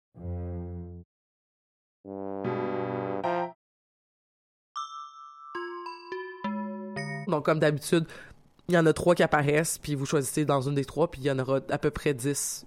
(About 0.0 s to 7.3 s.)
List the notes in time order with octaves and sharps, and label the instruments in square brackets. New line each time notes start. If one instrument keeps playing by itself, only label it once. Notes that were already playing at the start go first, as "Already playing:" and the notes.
[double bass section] F2
[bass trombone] G2
[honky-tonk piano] B2 G#3
[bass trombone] F3 [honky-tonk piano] E4 G5 A#5
[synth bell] D6 E6
F4 C6
B5
F#4
G#3
D3 A#6 C#7